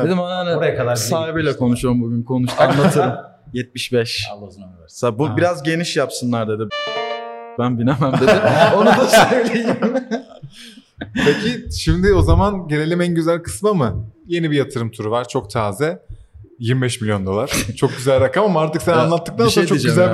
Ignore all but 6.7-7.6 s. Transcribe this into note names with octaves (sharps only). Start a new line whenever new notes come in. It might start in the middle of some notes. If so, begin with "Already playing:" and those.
Already playing: D5
A3
A#3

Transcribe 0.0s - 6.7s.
Dedim anneanne Oraya kadar sahibiyle konuşuyorum bugün konuştu anlatırım. 75. Allah uzun ömür versin. Bu Ha. biraz geniş yapsınlar dedi.